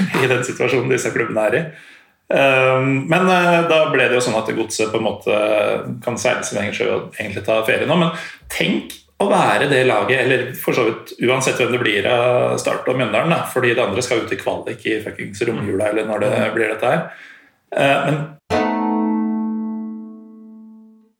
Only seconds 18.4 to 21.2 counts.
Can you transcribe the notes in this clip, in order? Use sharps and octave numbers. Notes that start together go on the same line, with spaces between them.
A3 B3 D#4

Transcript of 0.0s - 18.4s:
i den situasjonen disse klubbene er i. Um, men eh, da ble det jo sånn at godset på en måte kan seile sin egen sjø og egentlig ta ferie nå. Men tenk å være det laget, eller for så vidt uansett hvem det blir av Start og Mjøndalen, da, fordi det andre skal ut i kvalik i fuckings romjula eller når det blir dette her. Eh, men